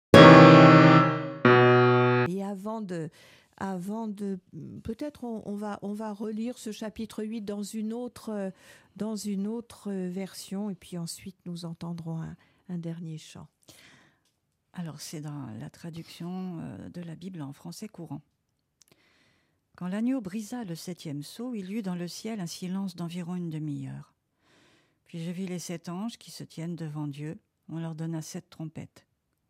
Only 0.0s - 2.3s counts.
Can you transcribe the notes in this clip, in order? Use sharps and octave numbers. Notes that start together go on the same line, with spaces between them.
C3 D#3 E3 C#5
B2